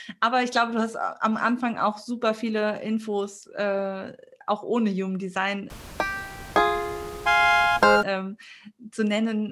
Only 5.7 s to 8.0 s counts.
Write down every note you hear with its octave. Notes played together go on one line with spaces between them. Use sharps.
G4
F4 G#4
F5 G#5 C6
G#3 C5 F6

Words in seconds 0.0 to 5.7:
aber ich glaube, du hast am Anfang auch super viele Infos, äh, auch ohne Human Design